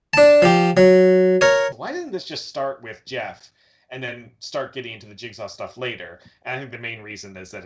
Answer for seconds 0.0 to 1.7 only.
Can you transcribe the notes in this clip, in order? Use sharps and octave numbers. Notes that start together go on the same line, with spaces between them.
D4 A5
F3 G4
F#3
A#4 C#5